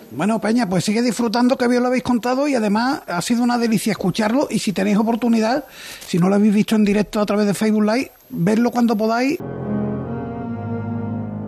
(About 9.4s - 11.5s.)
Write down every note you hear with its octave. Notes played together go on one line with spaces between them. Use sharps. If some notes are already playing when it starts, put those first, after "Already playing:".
Already playing: F1 C#3
G#2 G#3
A#2 A#3
G#1 G#2